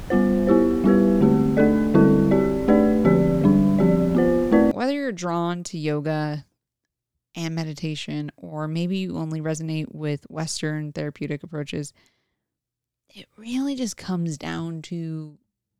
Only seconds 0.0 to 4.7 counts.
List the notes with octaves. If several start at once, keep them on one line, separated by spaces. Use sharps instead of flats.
G3 B3 F4 C5
B3 E4 G4 C5
G3 B3 E4 G4 B4
D3 A3 C4 G4
A3 D4 A4 D5
D3 G3 C4 E4 A4
C4 G4 D5
A3 D4 G4 B4 D5
D3 F3 C4 G4 D5
D3 G3 D4
F3 C4 G4 D5
B3 F4 C5
A3 C4 E4 B4 D5